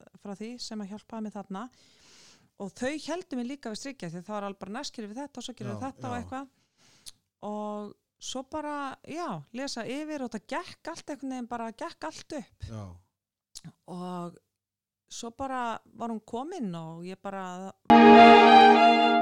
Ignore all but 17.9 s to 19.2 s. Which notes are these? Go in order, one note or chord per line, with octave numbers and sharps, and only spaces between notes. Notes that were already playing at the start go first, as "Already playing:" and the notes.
Already playing: A#3 D#4 G#4
F5
G5
F5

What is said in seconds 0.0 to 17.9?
frá því sem að hjálpaði mig þarna og þau heldur mig líka við strykja því það var alveg bara næst gerir við þetta og svo gerir við Já, þetta og já. eitthvað og svo bara, já, lesa yfir og það gekk allt einhvern veginn bara gekk allt upp já, og svo bara var hún komin og ég bara,